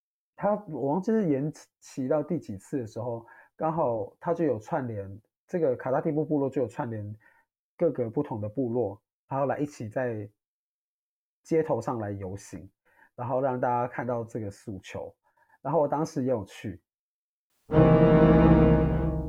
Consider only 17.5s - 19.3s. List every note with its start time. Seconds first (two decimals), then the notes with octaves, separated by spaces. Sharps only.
17.70 F1 C2 D#3 E3 A#3